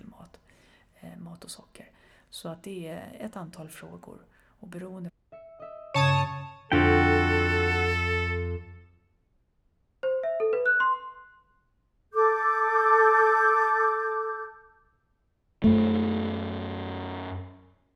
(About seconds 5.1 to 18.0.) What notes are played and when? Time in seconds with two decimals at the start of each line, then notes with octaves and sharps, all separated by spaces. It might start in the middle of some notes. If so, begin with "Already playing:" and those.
5.32 E5 C#7
5.60 D#5 E5
5.94 G2 C#3 C#5 A5 D#6
6.72 F2 D3 F4 F#4 A4 G5 B6
10.03 C5
10.23 E5
10.40 A4
10.53 B4
10.66 F#6
10.80 C6
12.14 A4 D6 G6
15.64 F#2 A3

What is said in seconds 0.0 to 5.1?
mat, eh, mat och socker. Så att det är ett antal frågor och beroende